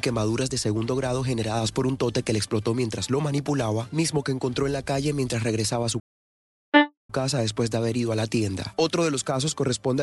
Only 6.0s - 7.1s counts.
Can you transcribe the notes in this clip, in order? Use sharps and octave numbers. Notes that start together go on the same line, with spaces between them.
D4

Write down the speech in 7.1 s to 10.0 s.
casa después de haber ido a la tienda. Otro de los casos corresponde